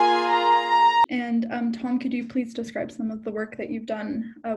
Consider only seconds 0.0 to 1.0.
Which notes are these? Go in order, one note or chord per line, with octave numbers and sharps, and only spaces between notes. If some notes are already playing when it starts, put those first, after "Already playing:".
Already playing: A#3 F4 G#4 G#5
A#5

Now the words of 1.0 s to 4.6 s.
And um, Tom, could you please describe some of the work that you've done uh,